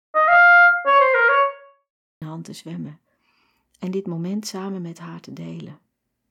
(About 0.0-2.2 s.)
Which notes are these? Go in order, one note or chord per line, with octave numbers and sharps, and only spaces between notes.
D#5
F5
C#5
C5
A#4
C#5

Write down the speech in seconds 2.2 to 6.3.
hand te zwemmen en dit moment samen met haar te delen.